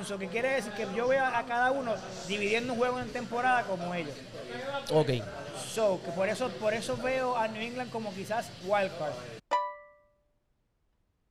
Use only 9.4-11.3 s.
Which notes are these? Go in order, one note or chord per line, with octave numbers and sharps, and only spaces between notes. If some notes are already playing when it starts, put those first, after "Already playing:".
D5 B5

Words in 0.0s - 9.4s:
Eso que quiere decir que yo veo a cada uno dividiendo un juego en temporada como ellos. Ok. So, que por eso, por eso veo a New England como quizás wildcard.